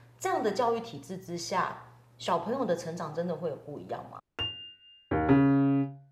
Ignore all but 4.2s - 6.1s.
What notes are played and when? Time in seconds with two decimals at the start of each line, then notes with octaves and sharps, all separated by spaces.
4.39 F7
5.11 D#2
5.29 C#3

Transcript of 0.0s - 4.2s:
这样的教育体制之下，小朋友的成长真的会有不一样吗？